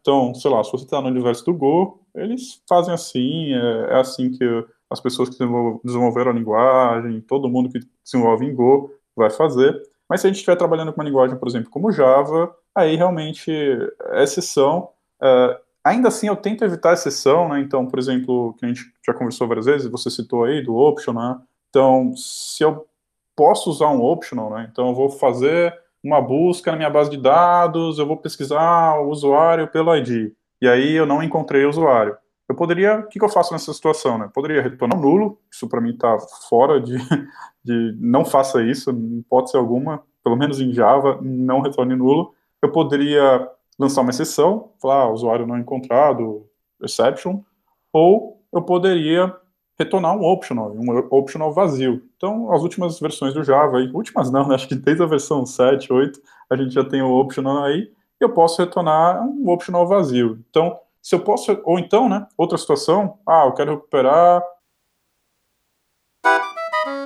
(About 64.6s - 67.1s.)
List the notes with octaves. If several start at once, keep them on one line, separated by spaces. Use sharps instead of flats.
E4 G4 B4 F#5
D6
E5
D#5 B5
C#4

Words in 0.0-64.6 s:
Então, sei lá, se você tá no universo do Go, eles fazem assim, é, é assim que as pessoas que desenvolveram a linguagem, todo mundo que desenvolve em Go vai fazer. Mas se a gente estiver trabalhando com uma linguagem, por exemplo, como Java, aí realmente é exceção. Uh, ainda assim, eu tento evitar exceção, né? Então, por exemplo, que a gente já conversou várias vezes, você citou aí do optional, né? Então, se eu posso usar um optional, né? Então, eu vou fazer uma busca na minha base de dados, eu vou pesquisar o usuário pelo ID, e aí eu não encontrei o usuário. Eu poderia, o que, que eu faço nessa situação, né? Poderia retornar um nulo, isso para mim está fora de, de, não faça isso, em hipótese alguma, pelo menos em Java, não retorne nulo eu poderia lançar uma exceção, falar ah, usuário não encontrado, exception, ou eu poderia retornar um optional, um optional vazio. Então, as últimas versões do Java, aí, últimas não, né? acho que desde a versão 7, 8, a gente já tem o optional aí, eu posso retornar um optional vazio. Então, se eu posso, ou então, né, outra situação, ah, eu quero recuperar